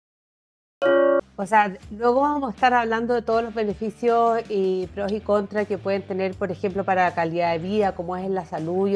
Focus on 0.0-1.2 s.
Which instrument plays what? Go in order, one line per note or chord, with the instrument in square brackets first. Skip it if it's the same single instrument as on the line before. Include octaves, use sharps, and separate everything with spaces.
[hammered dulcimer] C#3 D5 F5 [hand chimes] F4 C#5